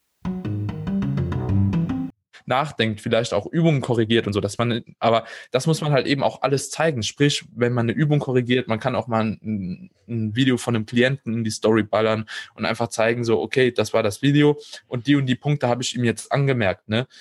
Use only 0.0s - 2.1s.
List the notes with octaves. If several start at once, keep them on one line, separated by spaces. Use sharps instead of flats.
F#3
G#2
D#3
G3
C#3
F2
B1
G2
E3
C4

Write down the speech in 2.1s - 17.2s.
nachdenkt, vielleicht auch Übungen korrigiert und so, dass man, aber das muss man halt eben auch alles zeigen. Sprich, wenn man eine Übung korrigiert, man kann auch mal ein, ein Video von einem Klienten in die Story ballern und einfach zeigen, so, okay, das war das Video und die und die Punkte habe ich ihm jetzt angemerkt, ne?